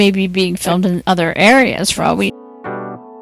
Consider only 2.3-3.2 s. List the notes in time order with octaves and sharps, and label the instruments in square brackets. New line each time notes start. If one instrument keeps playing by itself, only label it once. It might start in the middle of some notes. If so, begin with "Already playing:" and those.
Already playing: [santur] A3 B3 C#4
[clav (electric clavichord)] B2 G3 D4 F#4 [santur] A3